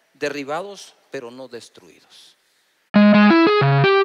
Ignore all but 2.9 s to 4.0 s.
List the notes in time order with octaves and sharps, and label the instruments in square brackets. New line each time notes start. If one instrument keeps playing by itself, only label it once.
[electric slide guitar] G#3
G#3
E4
G#4
C#3
G4